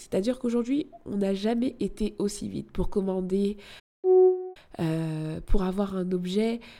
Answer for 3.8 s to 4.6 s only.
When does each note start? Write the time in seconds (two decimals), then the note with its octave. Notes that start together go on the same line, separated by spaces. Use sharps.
4.04 F#4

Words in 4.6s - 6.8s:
euh, pour avoir un objet,